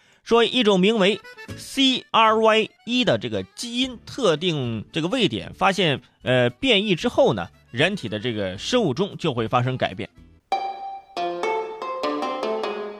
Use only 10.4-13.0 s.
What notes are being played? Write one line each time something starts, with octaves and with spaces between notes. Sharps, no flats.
G5
F3
A4
C5
D3
C4
A3
G#3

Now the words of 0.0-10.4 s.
说一种名为 CRY 的这个基因特定这个位点发现呃变异之后呢，人体的这个生物钟就会发生改变。